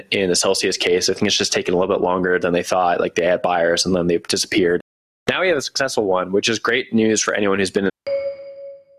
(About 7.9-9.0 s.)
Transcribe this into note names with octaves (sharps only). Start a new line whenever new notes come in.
C#5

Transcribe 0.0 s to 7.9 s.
In the Celsius case, I think it's just taken a little bit longer than they thought. Like they had buyers and then they disappeared. Now we have a successful one, which is great news for anyone who's been in